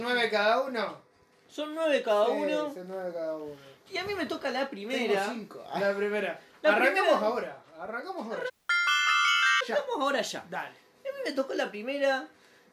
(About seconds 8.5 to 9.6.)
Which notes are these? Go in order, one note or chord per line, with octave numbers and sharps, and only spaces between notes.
F6 A6 C7
D6 F#6 E7 G7
D#6 E6 A6 E7
C#7 F#7
G6 A#6